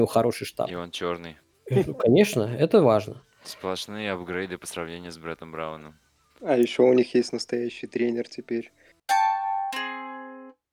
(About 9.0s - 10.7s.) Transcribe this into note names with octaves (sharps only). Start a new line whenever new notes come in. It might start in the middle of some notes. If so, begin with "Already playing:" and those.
G5 A5 C#6
C4 G#4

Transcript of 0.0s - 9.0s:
него хороший штаб. И он черный. Ну, конечно, это важно. Сплошные апгрейды по сравнению с Бреттом Брауном. А еще у них есть настоящий тренер теперь.